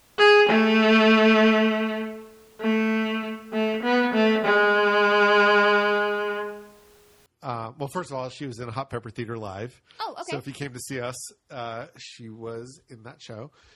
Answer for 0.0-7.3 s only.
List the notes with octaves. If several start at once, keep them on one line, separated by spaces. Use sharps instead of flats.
G#4
A3
A3
A3
B3
A3
G#3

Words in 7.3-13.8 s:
Uh, well, first of all, she was in Hot Pepper Theater Live. Oh, okay. So if you came to see us, uh, she was in that show,